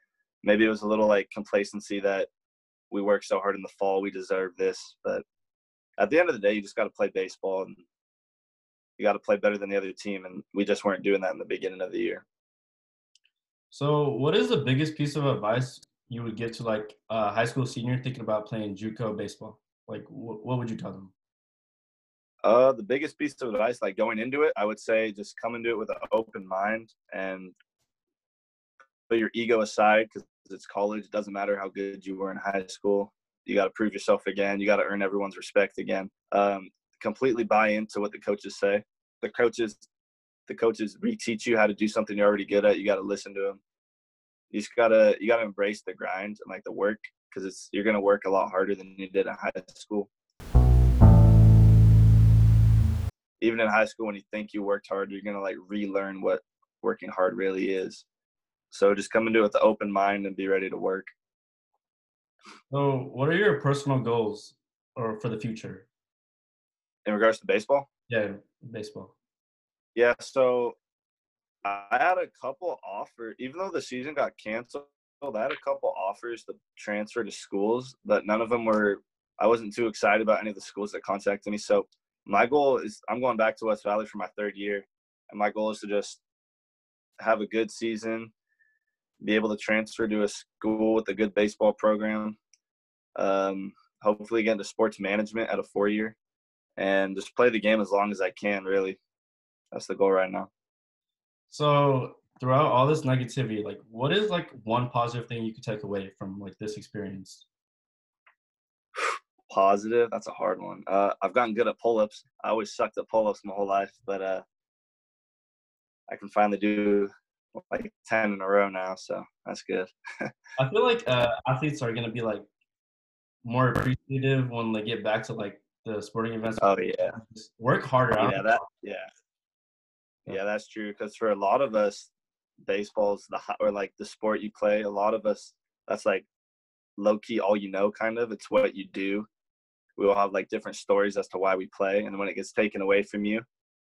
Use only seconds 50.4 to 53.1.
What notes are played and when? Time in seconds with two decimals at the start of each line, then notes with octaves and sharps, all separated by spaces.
50.55 B1
51.01 A1 E2 A2